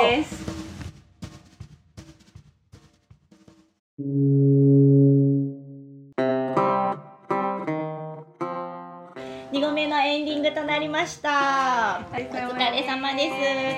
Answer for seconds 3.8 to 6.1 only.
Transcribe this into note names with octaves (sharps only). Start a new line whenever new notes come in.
C#3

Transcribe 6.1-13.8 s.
2度目のエンディングとなりましたお疲 れ様です。